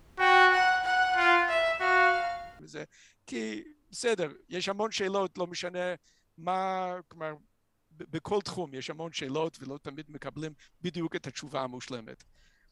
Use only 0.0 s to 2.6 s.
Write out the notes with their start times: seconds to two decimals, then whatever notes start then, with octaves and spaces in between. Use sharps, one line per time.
0.19 F#4 G5
0.52 F#5
0.84 F#5
1.16 F4
1.48 E5
1.81 F#4 F5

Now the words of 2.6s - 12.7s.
וזה, כי בסדר, יש המון שאלות, לא משנה מה, כלומר, בכל תחום יש המון שאלות ולא תמיד מקבלים בדיוק את התשובה המושלמת.